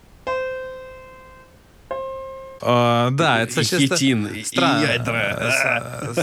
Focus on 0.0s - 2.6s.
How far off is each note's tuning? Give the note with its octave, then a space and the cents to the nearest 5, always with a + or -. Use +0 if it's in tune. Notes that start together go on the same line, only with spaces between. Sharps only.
C5 -20
C5 +25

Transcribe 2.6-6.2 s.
А, да, это и хитин, стра... и ядра.